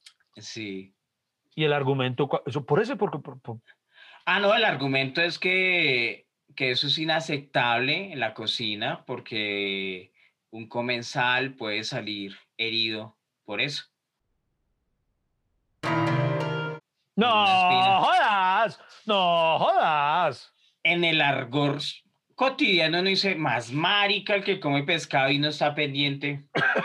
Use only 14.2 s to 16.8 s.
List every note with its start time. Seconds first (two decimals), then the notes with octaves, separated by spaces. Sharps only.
15.83 A#2 D#3 E4 A4 A#5
16.07 C3 D4
16.40 A#4